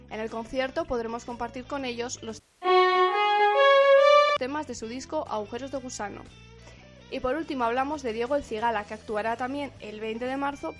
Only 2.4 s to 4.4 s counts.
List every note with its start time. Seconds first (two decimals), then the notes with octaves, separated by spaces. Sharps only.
2.66 F#4
3.11 G#4
3.55 C#5
4.00 D5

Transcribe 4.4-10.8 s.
temas de su disco Agujeros de Gusano. Y por último hablamos de Diego El Cigala, que actuará también el 20 de marzo,